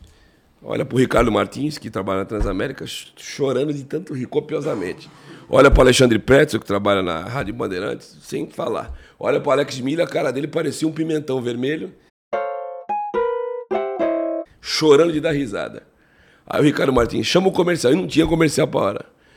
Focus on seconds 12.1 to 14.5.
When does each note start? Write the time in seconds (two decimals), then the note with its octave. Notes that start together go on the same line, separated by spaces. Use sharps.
12.33 A4 C5 C#5 F5
12.89 G#5
13.14 A#4 B4
13.71 G4 C5 E5 F#5
13.99 E4 C5 C#5 D#5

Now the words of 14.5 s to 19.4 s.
chorando de dar risada. Aí o Ricardo Martins, chama o comercial. E não tinha comercial pra hora.